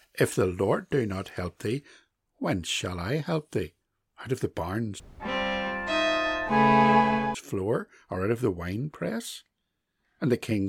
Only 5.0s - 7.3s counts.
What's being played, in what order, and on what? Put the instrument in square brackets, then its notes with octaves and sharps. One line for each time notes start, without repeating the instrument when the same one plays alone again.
[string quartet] G3 C4 [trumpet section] F4 C5 A5
[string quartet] D#4 E5 D#6
[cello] C#3 A3 [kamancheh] G#4 G#5 [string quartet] B4 [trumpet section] B5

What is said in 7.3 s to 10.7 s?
floor, or out of the winepress? And the king